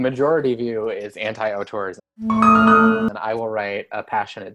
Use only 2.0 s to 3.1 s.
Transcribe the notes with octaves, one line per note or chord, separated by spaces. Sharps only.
A3
C#6
D#6
F6
D#6 F#6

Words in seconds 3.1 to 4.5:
and I will write a passionate